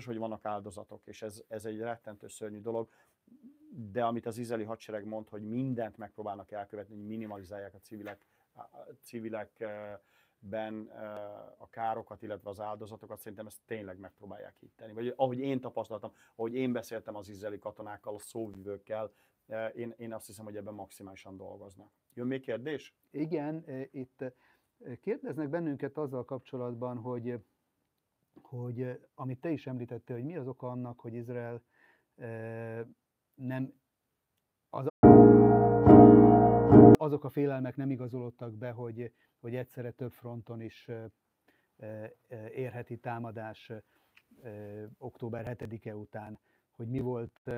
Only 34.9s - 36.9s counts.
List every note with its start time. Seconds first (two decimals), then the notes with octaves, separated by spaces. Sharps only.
35.03 A#1 A#2 G#3 D#4
35.86 A#1 A#2 G#3 D#4
36.70 A#1 A#2 G#3 D#4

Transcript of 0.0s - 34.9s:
hogy vannak áldozatok, és ez, ez egy rettentő szörnyű dolog, de amit az izraeli hadsereg mond, hogy mindent megpróbálnak elkövetni, hogy minimalizálják a civilek, a civilek eh, ben a károkat, illetve az áldozatokat szerintem ezt tényleg megpróbálják hitteni. Vagy ahogy én tapasztaltam, ahogy én beszéltem az izraeli katonákkal, a szóvivőkkel, én, én azt hiszem, hogy ebben maximálisan dolgoznak. Jön még kérdés? Igen, itt kérdeznek bennünket azzal kapcsolatban, hogy, hogy amit te is említettél, hogy mi az oka annak, hogy Izrael nem, az,